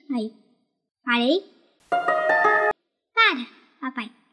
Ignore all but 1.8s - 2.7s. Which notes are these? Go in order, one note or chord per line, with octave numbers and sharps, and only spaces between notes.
F5
D#5
A5
G#4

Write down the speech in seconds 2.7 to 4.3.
Para, papai.